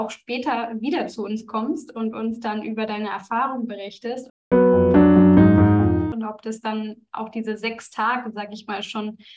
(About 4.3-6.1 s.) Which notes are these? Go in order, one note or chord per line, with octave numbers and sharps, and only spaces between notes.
F#3 B3
F2
F#3 D4
F#2
G#2 D#4
G#2
F2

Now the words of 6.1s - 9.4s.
und ob das dann auch diese sechs Tage, sag ich mal, schon